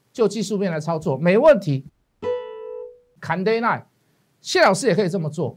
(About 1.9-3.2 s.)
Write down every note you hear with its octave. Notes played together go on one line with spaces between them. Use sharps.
A4 B4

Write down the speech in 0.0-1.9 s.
就技术面来操作，没问题。